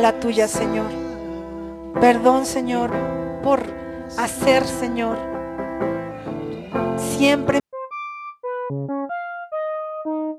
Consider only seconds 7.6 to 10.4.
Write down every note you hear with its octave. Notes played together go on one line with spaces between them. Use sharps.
C5
D6
B4
C#3
C#4
F5
D#5
D#4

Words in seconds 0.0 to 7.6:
la tuya, Señor. Perdón, Señor, por hacer, Señor, siempre